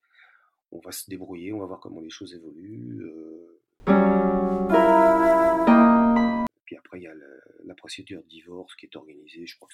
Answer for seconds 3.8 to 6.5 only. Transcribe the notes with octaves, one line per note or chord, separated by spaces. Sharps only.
F#3 G3 C#4
E4 F4 A#4
A#3 D#5 G5
B5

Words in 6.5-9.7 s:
puis après, il y a la, procédure de divorce qui est organisée, je crois que